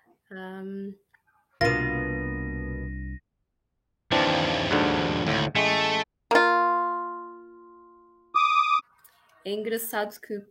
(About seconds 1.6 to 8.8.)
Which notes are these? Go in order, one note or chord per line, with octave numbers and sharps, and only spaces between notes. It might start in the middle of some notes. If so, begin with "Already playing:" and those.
C2 B2 E3 A#3 D4 F4 A#6 D#7
D#2 E3 F3 C4 D4
D2 G#2 D3
G#1 D2 A2
A1 G#3 A3
A#3 F4
D6 D#6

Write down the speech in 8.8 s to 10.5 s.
é engraçado que